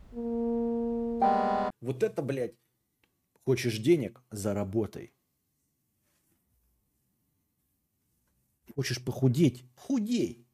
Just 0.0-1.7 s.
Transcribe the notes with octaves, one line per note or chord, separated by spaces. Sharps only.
A#3
G3 G#3 B3 G5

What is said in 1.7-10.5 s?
Вот это, блядь. Хочешь денег? Заработай. Хочешь похудеть? Худей.